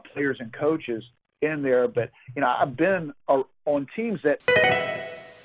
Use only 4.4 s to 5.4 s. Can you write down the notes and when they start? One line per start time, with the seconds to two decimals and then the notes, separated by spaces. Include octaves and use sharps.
4.48 B4
4.56 D#5
4.64 F#5
4.72 E5